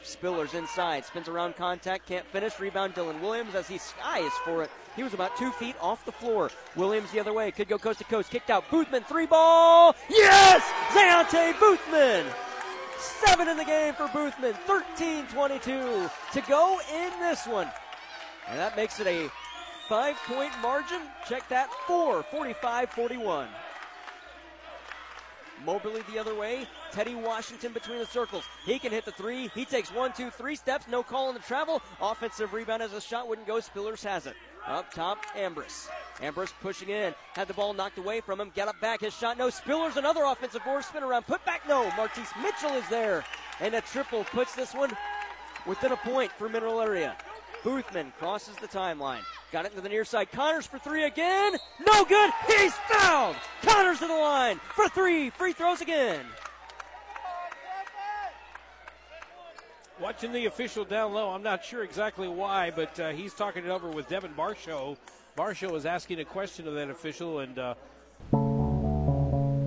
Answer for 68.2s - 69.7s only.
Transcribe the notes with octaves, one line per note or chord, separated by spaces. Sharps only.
C#3 A3
D2
D2
C#3
C#3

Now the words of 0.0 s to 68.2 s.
Spillers inside. Spins around contact. Can't finish. Rebound Dylan Williams as he skies for it. He was about two feet off the floor. Williams the other way. Could go coast to coast. Kicked out. Boothman. Three ball. Yes! Zayante Boothman. Seven in the game for Boothman. 13 22 to go in this one. And that makes it a five point margin. Check that. Four. 45 41. Moberly the other way. Teddy Washington between the circles. He can hit the three. He takes one, two, three steps. No call on the travel. Offensive rebound as a shot wouldn't go. Spillers has it. Up top, Ambrose. Ambrose pushing in. Had the ball knocked away from him. Get up back. His shot. No. Spillers another offensive board. Spin around. Put back. No. Martise Mitchell is there. And a triple puts this one within a point for Mineral Area. Boothman crosses the timeline. Got it into the near side. Connors for three again. No good. He's fouled. Connors to the line for three. Free throws again. Watching the official down low, I'm not sure exactly why, but uh, he's talking it over with Devin Barshow. Barshow is asking a question of that official, and uh,